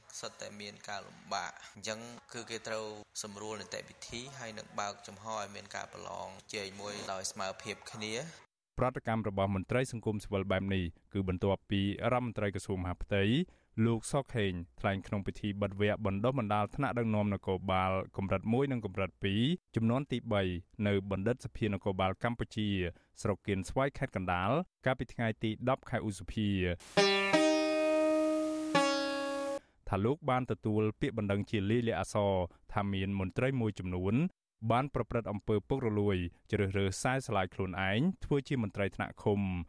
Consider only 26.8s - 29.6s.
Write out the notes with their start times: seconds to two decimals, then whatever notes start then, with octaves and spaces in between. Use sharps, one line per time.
26.97 G3
27.33 D#4
28.75 C#4